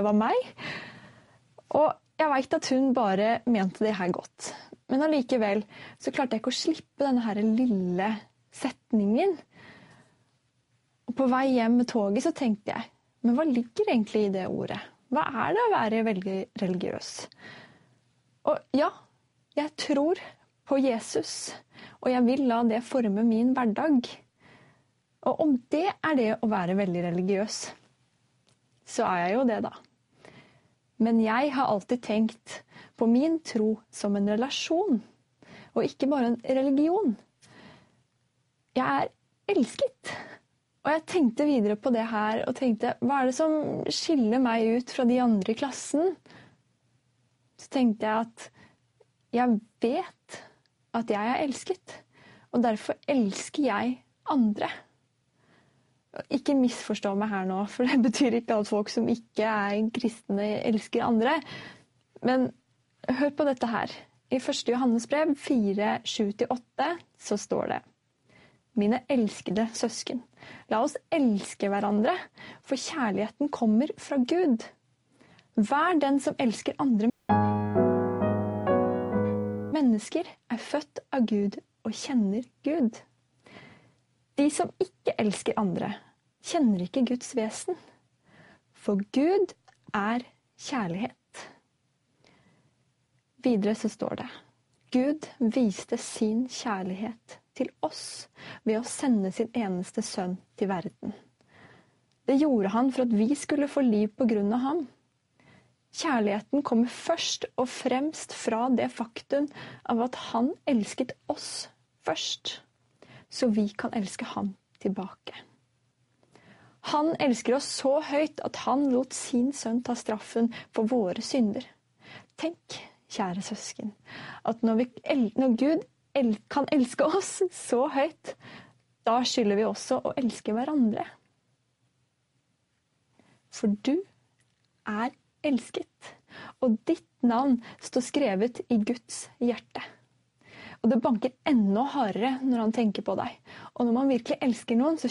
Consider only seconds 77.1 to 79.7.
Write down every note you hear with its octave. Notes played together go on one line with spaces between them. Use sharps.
G#2 G#5
F#3 B3 E5
G#2 D#5
F#3 B3 C#5
G#2 B4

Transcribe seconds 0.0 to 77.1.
var meg. Og jeg veit at hun bare mente det her godt. Men allikevel så klarte jeg ikke å slippe denne her lille setningen. Og på vei hjem med toget så tenkte jeg men hva ligger egentlig i det ordet? Hva er det å være veldig religiøs? Og ja, jeg tror på Jesus, og jeg vil la det forme min hverdag. Og om det er det å være veldig religiøs, så er jeg jo det, da. Men jeg har alltid tenkt på min tro som en relasjon, og ikke bare en religion. Jeg er elsket. Og jeg tenkte videre på det her og tenkte hva er det som skiller meg ut fra de andre i klassen? Så tenkte jeg at jeg vet at jeg er elsket, og derfor elsker jeg andre. Ikke misforstå meg her nå, for det betyr ikke at folk som ikke er kristne, elsker andre. Men hør på dette her. I 1. Johannes brev 4, 7-8 så står det Mine elskede søsken, la oss elske hverandre, for kjærligheten kommer fra Gud. Hver den som elsker andre